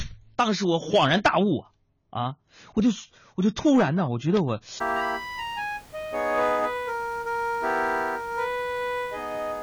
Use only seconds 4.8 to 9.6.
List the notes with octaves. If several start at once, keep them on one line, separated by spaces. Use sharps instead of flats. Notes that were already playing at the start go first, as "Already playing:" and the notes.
Already playing: A#3 E4 G4
A#5
B5
A#5
G#5
D#5
B3 D#4 G#4 C#5
B4
B4
A#4
A#4
B3 E4 G4
B4
B3 D#4 G#4 D#5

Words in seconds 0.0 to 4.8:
当时我恍然大悟啊啊！我就我就突然呢，我觉得我